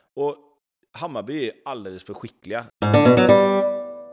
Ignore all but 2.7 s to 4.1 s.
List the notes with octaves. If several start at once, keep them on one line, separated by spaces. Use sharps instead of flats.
G#2
D3
B2
F#3
G3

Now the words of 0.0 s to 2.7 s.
Och Hammarby är alldeles för skickliga.